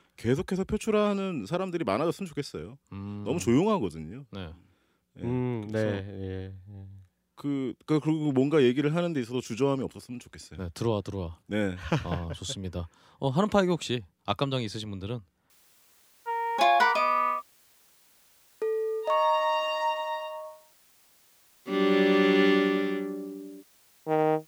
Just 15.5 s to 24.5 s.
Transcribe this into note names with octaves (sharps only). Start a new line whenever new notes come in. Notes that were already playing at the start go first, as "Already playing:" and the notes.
A#4
F4 C#5 G#5
A#4 F#5 B5 D6
B3 D#5 D6
A4
D#5 A#5 C#6
F#3 G3 D4
D#3